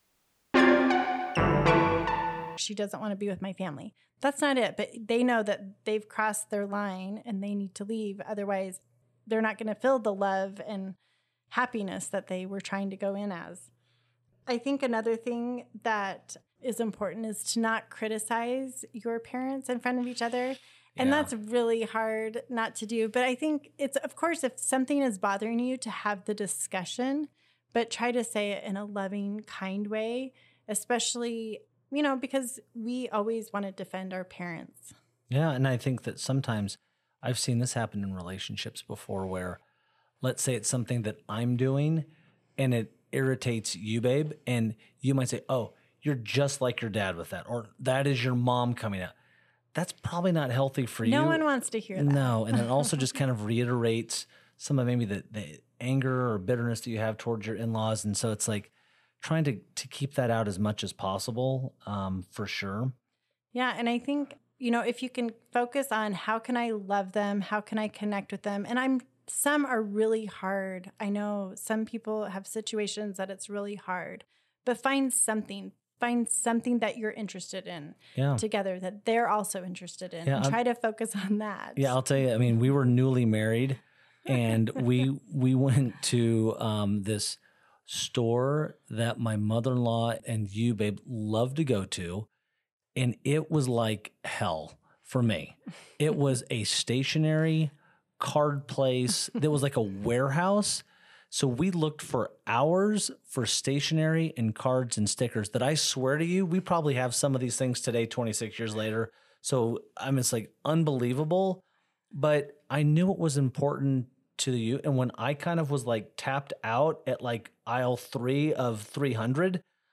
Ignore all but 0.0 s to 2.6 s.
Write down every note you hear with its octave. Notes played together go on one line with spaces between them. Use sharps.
C4 F4 C5 D5 A#5 G#6
F#5
G1 D3 E3 E7
E3 B4 A5 C#6 D7 E7
A5